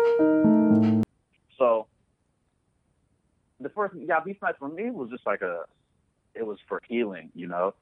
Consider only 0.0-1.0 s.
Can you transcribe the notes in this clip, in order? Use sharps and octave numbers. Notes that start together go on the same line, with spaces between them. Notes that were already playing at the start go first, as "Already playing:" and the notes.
Already playing: A#4
D#4
A3
A2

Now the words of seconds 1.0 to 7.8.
So the first Yabis night for me was just like a it was for healing, you know.